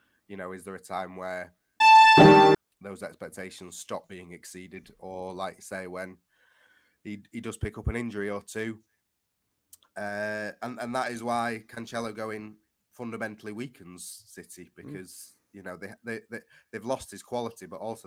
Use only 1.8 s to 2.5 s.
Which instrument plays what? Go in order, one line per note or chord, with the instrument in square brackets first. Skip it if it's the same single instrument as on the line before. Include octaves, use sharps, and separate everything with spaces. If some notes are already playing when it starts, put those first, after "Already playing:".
Already playing: [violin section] A5
[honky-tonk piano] D#3 G3 D4 G4 D5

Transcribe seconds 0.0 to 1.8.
you know, is there a time where